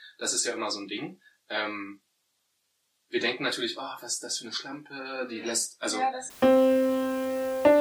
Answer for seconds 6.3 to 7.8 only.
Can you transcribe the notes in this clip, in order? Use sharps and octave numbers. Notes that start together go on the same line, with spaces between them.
C4
D4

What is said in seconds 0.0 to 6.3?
das ist ja immer so ein Ding. Ähm, wir denken natürlich, oh, was ist das für eine Schlampe, die lässt, also, Ja,